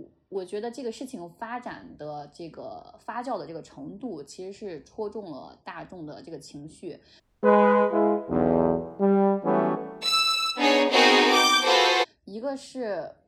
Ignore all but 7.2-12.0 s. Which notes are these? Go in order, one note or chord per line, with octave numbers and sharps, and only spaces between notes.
G#3 B4
G#3 E4 F4
B1 E2
G3
E3 F#3 G3 A3 B3 C#4
E6
B3 D4 D#4 G#4 C#5
B3 C4 D#4 F#4 G#4 A#4
D6 G6
F4 F#4 G#4 A4 B4 C5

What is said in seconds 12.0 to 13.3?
一个是，